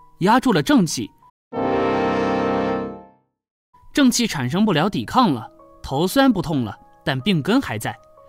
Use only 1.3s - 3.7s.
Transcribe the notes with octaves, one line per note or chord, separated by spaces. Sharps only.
C2 G2 D#3 A#3 C4 A4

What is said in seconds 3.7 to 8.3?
正气产生不了抵抗了，头虽然不痛了，但病根还在，